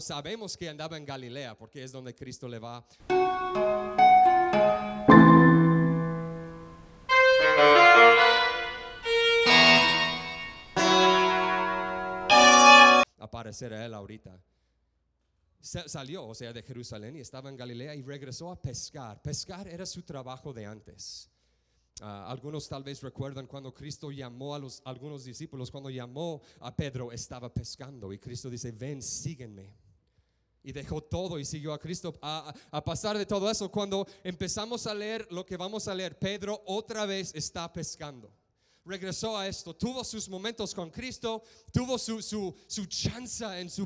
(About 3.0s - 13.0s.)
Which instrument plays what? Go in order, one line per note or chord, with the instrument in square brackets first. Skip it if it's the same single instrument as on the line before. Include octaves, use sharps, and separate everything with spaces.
[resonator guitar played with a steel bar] F#4
G#3
F#5
F4
G#3
[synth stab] C#3 A3 C4 [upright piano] E3 C6 A6
[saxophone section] C5
D#3
D3
F4
A#3
B4
[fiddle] A#4
[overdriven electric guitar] B3 E4 [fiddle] A#5 C#6
[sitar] F#3 E4 [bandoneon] A#4
[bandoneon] B3 C#4 F#4 [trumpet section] D5 [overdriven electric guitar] G#5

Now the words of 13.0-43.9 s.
aparecer a él ahorita. Salió, o sea, de Jerusalén y estaba en Galilea y regresó a pescar. Pescar era su trabajo de antes. Ah, algunos tal vez recuerdan cuando Cristo llamó a los algunos discípulos, cuando llamó a Pedro, estaba pescando y Cristo dice, ven, sígueme. Y dejó todo y siguió a Cristo. A, a pasar de todo eso, cuando empezamos a leer lo que vamos a leer, Pedro otra vez está pescando. regresó a esto, tuvo sus momentos con Cristo, tuvo su, su, su chanza en su